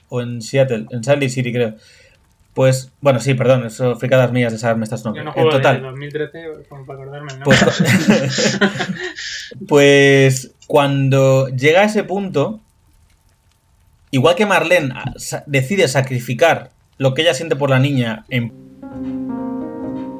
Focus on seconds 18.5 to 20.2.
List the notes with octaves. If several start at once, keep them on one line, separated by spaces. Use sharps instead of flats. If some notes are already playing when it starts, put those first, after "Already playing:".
Already playing: C#3 G3 C4
C#4
C3 G3 C4
A#3
C4
C4 D#4
C#4
C#3 G3 C4 D#4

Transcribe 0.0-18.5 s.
¿O en Seattle? En Salt Lake City, creo. Pues, bueno, sí, perdón, eso fricadas mías de saberme estas Yo nombres. no en juego total. de 2013 como para acordarme nombre. Pues, pues cuando llega a ese punto, igual que Marlene a- sa- decide sacrificar lo que ella siente por la niña en